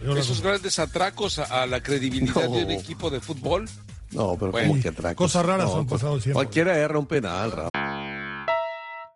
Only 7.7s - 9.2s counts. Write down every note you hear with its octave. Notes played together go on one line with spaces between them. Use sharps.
C#2
E5 A#5